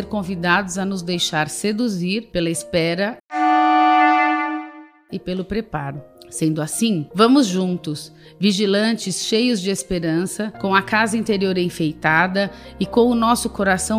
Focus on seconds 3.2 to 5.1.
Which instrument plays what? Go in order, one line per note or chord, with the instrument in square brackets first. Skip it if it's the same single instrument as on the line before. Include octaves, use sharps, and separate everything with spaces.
[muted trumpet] D4 [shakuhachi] D#4 [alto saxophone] F#5